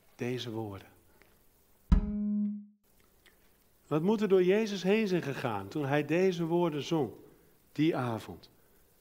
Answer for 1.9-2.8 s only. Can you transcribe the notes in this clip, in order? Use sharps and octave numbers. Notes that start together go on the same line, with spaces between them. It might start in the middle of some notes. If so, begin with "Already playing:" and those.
G#3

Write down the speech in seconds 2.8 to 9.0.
Wat moet er door Jezus heen zijn gegaan toen hij deze woorden zong? Die avond.